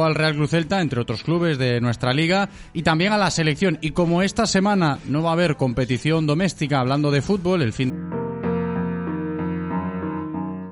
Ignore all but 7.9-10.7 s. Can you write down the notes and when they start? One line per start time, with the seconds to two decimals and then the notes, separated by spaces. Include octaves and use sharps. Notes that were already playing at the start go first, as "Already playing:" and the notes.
Already playing: F2 D#3
8.12 C3 A#3
8.43 F2 A#3
8.76 F2
9.07 D#3
9.39 F2
9.70 F#2
10.02 D#3
10.34 F#2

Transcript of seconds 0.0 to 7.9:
al Real Cruz Celta, entre otros clubes de nuestra liga, y también a la selección. Y como esta semana no va a haber competición doméstica hablando de fútbol, el fin